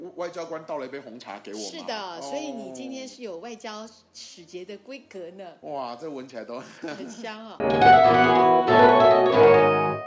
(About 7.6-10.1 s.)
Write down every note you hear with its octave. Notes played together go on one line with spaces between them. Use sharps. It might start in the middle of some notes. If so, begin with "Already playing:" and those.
Already playing: D#2 C#3 G#3
G#5
F#5
E5
F#2 E3 B3 E4 E5
F#5
G#4
F#4
B2 F#3 A3 C#4 E4 A4
B4
C#5
E5
D#5
C#5
G#2 D#3 F#3 C#4 B4
C#5
D#5